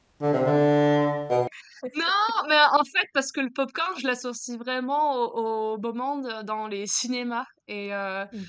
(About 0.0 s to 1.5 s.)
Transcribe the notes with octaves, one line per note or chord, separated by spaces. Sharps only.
D3
C3
D3
B2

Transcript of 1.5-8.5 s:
Non, mais en fait, parce que le popcorn, je l'associe vraiment au, moment dans les cinémas et mmh.